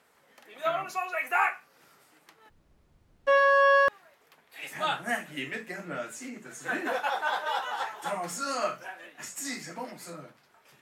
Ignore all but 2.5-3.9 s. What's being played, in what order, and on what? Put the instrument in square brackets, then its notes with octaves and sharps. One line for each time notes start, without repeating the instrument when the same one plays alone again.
[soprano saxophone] C#5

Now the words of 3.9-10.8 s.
Man, il est mis de gamme l'entier, t'as vu? Attends ça! Asti, c'est bon ça!